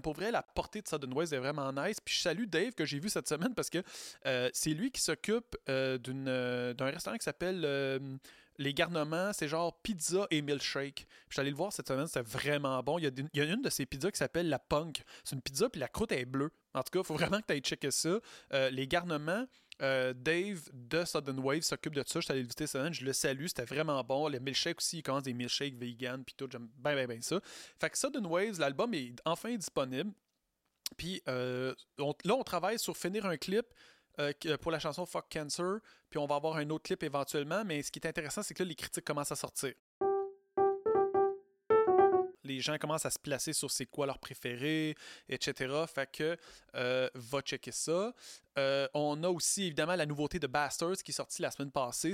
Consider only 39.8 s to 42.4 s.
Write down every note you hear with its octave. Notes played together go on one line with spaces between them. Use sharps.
G4
G4
A4
G4
G4
A4
F#4
G4
F#4